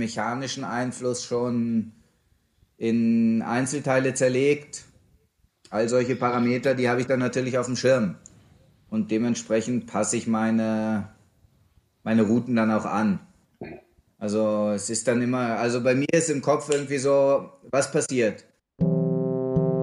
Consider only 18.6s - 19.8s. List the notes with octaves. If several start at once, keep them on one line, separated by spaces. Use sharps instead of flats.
C3 E3 F#3
D#3 F3